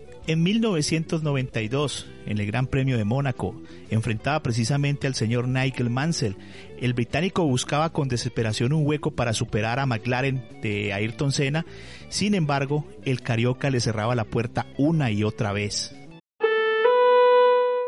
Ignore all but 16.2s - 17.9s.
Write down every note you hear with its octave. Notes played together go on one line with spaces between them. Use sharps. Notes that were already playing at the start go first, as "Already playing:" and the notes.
A4
B4